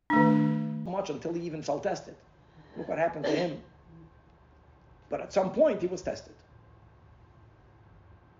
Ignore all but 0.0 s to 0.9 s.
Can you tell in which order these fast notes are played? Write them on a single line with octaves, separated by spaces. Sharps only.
D4 A3 D#3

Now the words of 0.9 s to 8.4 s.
much until he even felt tested. Look what happened to him. But at some point, he was tested.